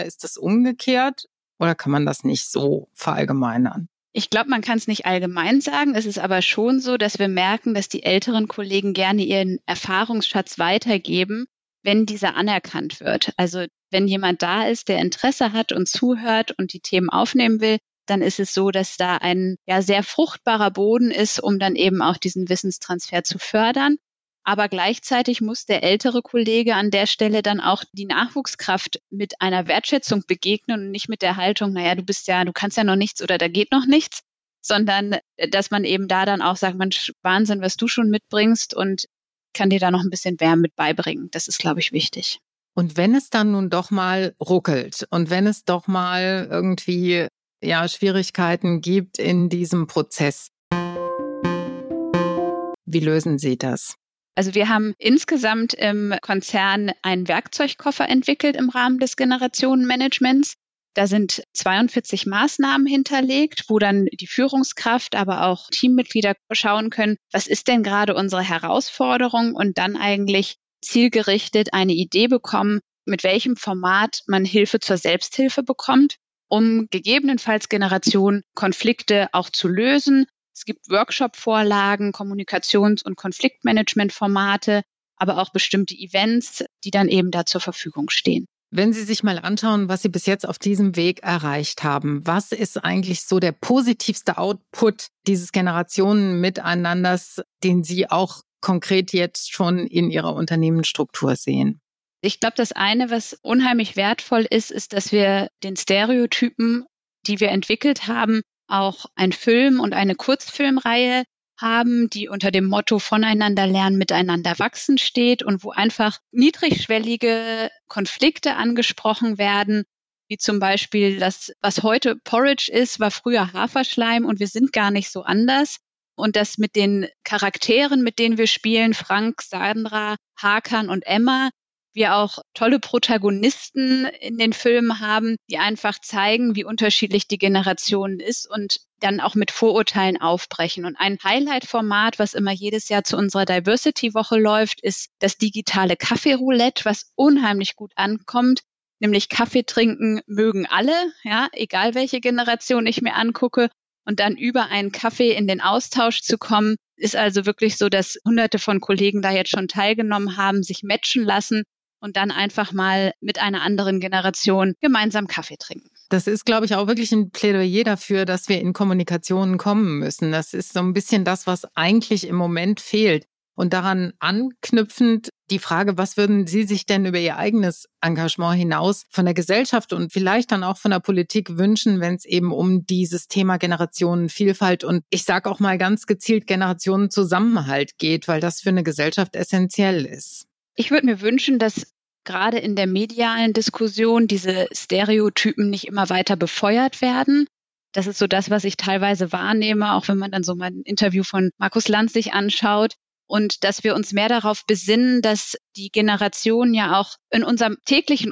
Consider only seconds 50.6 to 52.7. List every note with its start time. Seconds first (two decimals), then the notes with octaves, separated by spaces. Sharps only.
50.71 F3 F4
50.96 C5
51.19 D4
51.43 F3 C4
51.67 C4
51.90 E4
52.14 F3 C5
52.37 F4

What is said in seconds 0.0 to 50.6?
ist das umgekehrt? Oder kann man das nicht so verallgemeinern? Ich glaube, man kann es nicht allgemein sagen. Es ist aber schon so, dass wir merken, dass die älteren Kollegen gerne ihren Erfahrungsschatz weitergeben, wenn dieser anerkannt wird. Also wenn jemand da ist, der Interesse hat und zuhört und die Themen aufnehmen will, dann ist es so, dass da ein ja sehr fruchtbarer Boden ist, um dann eben auch diesen Wissenstransfer zu fördern. Aber gleichzeitig muss der ältere Kollege an der Stelle dann auch die Nachwuchskraft mit einer Wertschätzung begegnen und nicht mit der Haltung, naja, du bist ja, du kannst ja noch nichts oder da geht noch nichts, sondern äh, dass man eben da dann auch sagt, man Wahnsinn, was du schon mitbringst und kann dir da noch ein bisschen Wärme mit beibringen. Das ist, glaube ich, wichtig. Und wenn es dann nun doch mal ruckelt und wenn es doch mal irgendwie ja, Schwierigkeiten gibt in diesem Prozess.